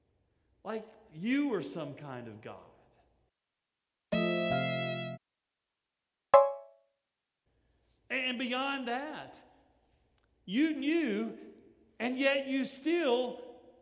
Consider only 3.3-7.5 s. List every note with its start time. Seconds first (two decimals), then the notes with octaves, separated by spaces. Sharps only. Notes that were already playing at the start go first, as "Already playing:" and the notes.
4.12 F3 A3 D#5 E5
4.50 C3 F5
6.34 C#5 D5 E5 G#5 C6 C#6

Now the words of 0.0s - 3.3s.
like you were some kind of God.